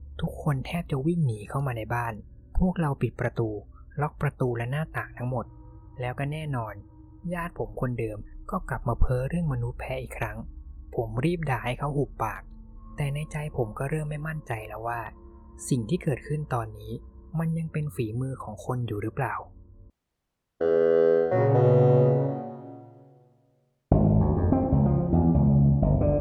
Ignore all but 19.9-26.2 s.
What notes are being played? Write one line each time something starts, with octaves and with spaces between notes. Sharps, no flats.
E2
A#2 C#3 F#3
B2
G#1
D2
F2
C4
C#2
F3
E2
C#2
G1
D3